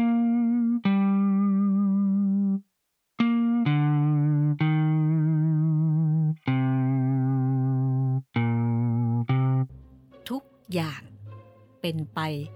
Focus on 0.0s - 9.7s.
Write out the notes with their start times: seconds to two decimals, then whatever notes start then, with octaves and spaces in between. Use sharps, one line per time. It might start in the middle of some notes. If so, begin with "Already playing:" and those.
Already playing: A#3
0.85 G3
3.20 A#3
3.66 D3
4.61 D#3
6.48 C3
8.36 A#2
9.29 C3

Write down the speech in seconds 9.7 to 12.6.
ทุกอย่างเป็นไป